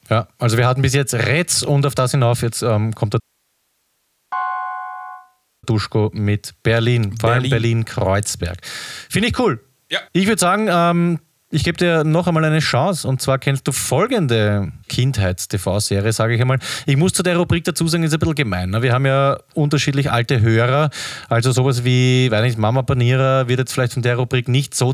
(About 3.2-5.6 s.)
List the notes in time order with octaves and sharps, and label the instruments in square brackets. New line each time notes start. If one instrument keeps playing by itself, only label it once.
[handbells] F#5 G#5 C6 C#6 F#6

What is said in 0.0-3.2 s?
Ja, also wir hatten bis jetzt Retz und auf das hinauf, jetzt ähm, kommt der